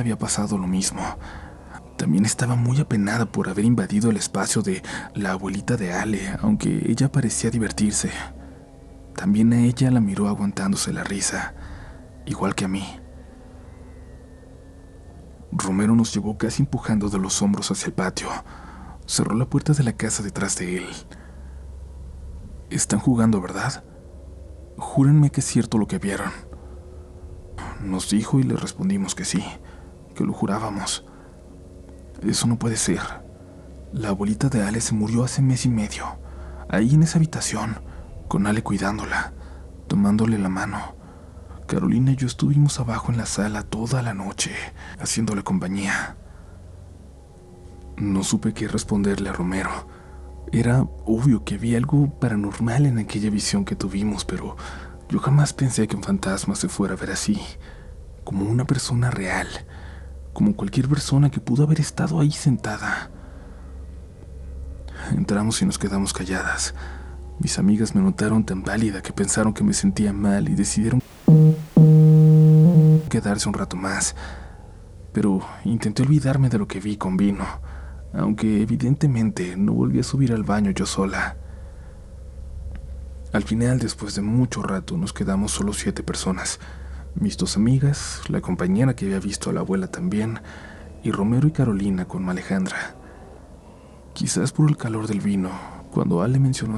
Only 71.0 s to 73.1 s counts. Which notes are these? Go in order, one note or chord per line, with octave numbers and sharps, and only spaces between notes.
D#3
D#3
F3
D#3